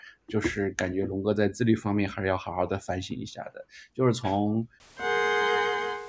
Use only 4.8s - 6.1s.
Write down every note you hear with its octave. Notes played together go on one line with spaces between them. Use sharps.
G#4 A#4 F#5 C6 G6